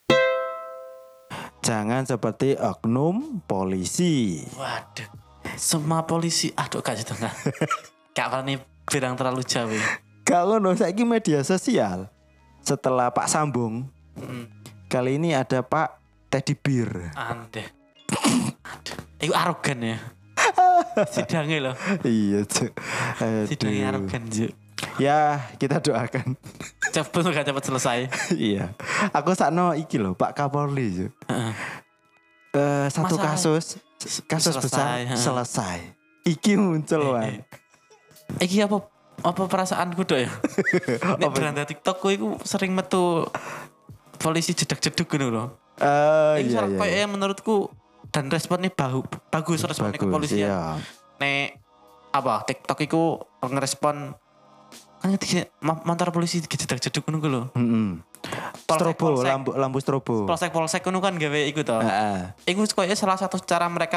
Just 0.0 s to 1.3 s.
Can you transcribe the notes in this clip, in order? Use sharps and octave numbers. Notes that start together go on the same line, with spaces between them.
C5 E5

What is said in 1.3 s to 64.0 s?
Jangan seperti oknum polisi. Waduh. Semua polisi, aduh gak gitu enggak. Gak berani bilang terlalu jauh. ya. Kalau no saiki media sosial setelah Pak Sambung Hmm. kali ini ada Pak Teddy. Aneh. Aduh. Itu arogan ya. Sidangnya loh. iya, Cuk. Sidangnya Aduh. arogan Cuk. Ya, kita doakan. Cepet gak cepet selesai. iya. Aku sakno iki loh, Pak Kapolri. Cuk. Heeh. Eh, satu Masalah- kasus kasus selesai, besar heeh. selesai. Iki muncul Eh, Wan. eh. Iki apa apa perasaanku dok ya? Nek beranda TikTokku itu sering metu polisi jedak-jeduk gitu loh. Eh, Ini iya, iya. kayaknya menurutku dan responnya bahu, bagus responnya Bagus, kepolisian. iya. Nek apa TikTok itu ngerespon kan motor polisi jedak-jeduk ngono ku lho. Polsek- Strobo, polsek. lampu lampu strobo. Polsek-polsek ngono kan gawe iku to. Heeh. Iku kayaknya salah satu cara mereka